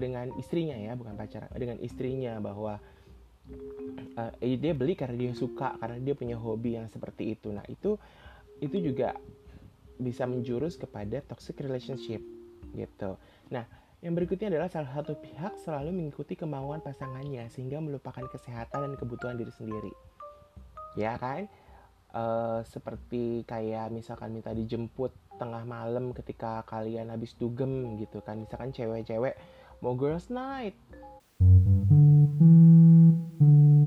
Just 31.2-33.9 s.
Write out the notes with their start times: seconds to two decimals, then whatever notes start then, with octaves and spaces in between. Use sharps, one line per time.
31.40 F#2
31.66 G2
31.90 D3
32.40 E3
33.40 D3